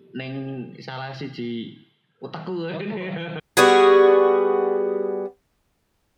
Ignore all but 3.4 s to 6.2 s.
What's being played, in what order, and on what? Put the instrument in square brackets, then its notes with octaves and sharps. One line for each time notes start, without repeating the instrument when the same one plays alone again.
[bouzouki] G3 B3 F#4 G#4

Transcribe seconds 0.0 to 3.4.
neng salah siji otakku.